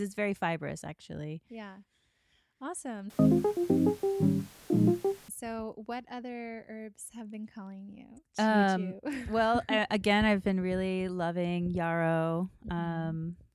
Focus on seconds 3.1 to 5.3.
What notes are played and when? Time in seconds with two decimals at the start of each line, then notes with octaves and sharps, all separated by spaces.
3.19 D#2 D#3 G#3 C4 D#5
3.32 F4
3.44 G#4
3.57 F4
3.70 G2 F3 C4 D#4 G4
3.87 G#4
4.03 G4
4.20 G#2 D#3 G3 C#4
4.70 A#2 F3 G#3 D#4 F4
4.87 F4
5.05 G4